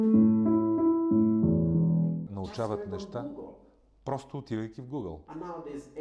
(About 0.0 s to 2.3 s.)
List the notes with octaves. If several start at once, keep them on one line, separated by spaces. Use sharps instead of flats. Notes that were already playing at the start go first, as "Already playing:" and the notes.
Already playing: A3
A2
E4
E4
A2
E2
E1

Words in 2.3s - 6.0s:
научават неща, просто отивайки в Google.